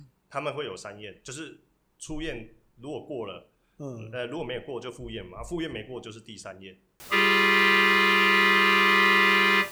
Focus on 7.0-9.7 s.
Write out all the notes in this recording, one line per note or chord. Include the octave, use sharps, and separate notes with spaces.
G3 F4 G4 G#4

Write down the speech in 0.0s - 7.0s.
他们会有三验，就是初验如果过了，嗯，呃，如果没有过就复验嘛，复验没过就是第三验，